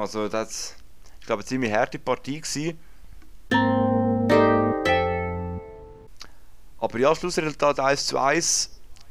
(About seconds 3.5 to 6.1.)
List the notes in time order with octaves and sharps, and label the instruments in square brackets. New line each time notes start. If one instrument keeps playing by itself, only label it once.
[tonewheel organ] G#2 A#3 [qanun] C4 [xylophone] A#5 A6
[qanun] D#4 G4 C5 [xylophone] A4 D5
[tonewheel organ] F2 [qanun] A4 E5 [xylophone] C5 G5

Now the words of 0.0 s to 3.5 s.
Also das ich glaube, eine ziemlich harte Partie gewesen.